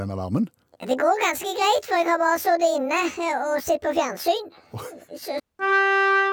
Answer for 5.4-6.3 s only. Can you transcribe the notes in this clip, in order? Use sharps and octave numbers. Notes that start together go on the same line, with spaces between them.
G4